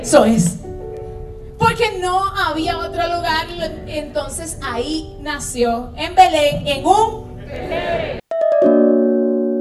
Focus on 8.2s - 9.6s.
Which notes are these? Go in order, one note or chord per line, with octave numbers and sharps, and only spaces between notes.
E5
D#5
D5
A#3 D4 F#4 C#5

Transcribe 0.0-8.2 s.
Eso es. Porque no había otro lugar, entonces ahí nació, en Belén, en un... Belén.